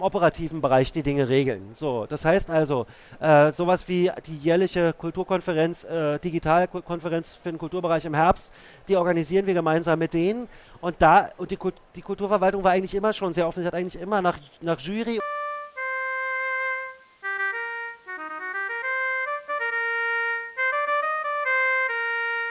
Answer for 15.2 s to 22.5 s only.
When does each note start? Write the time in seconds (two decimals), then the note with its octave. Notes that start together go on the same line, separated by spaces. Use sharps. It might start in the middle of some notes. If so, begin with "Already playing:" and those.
Already playing: D5
15.78 C5
17.24 G4
17.38 G4
17.53 A#4
18.08 F#4
18.18 D#4
18.30 D#4
18.40 F#4
18.54 G4
18.69 A#4
18.83 C5
19.27 D5
19.49 D5
19.60 A#4
19.72 A#4
20.58 C5
20.73 D5
20.87 D5
21.03 D#5
21.25 D5
21.46 C5
21.89 A#4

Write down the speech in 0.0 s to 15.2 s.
operativen Bereich die Dinge regeln. So, das heißt also, äh, sowas wie die jährliche Kulturkonferenz, äh, Digitalkonferenz für den Kulturbereich im Herbst, die organisieren wir gemeinsam mit denen. Und da, und die, die Kulturverwaltung war eigentlich immer schon sehr offen, sie hat eigentlich immer nach, nach Jury-